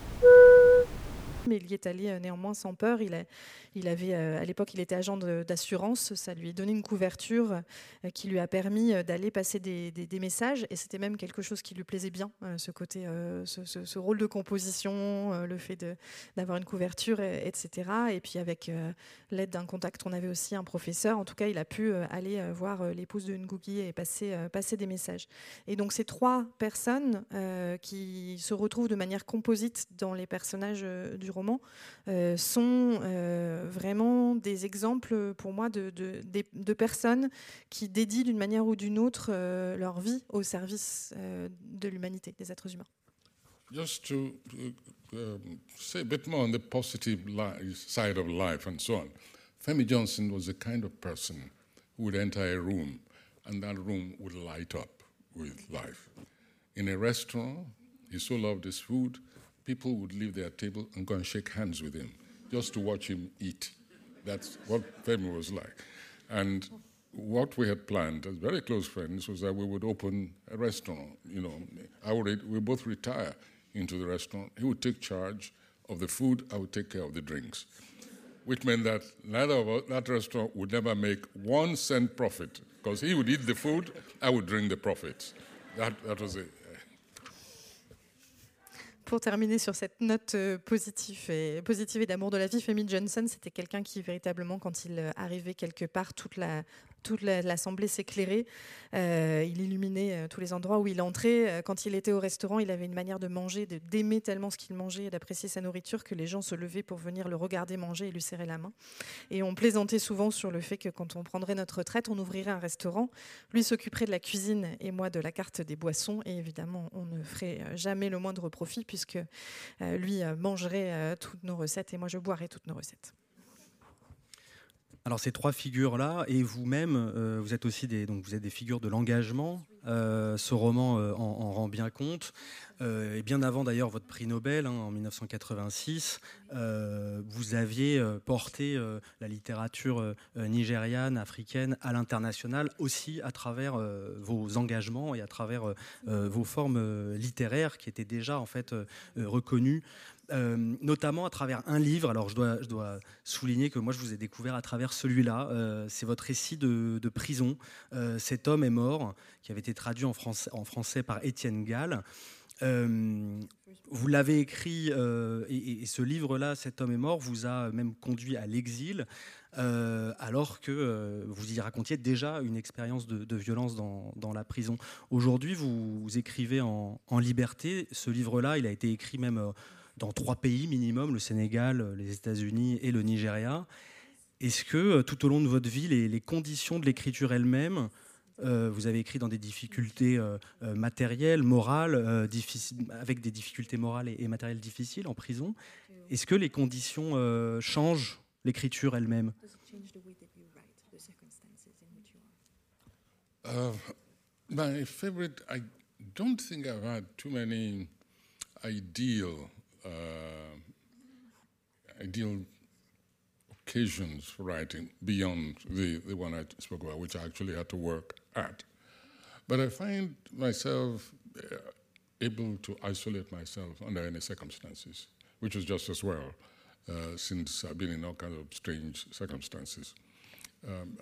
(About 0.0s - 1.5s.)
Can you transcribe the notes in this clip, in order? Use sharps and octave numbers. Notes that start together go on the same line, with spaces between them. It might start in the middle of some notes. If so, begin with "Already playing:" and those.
B4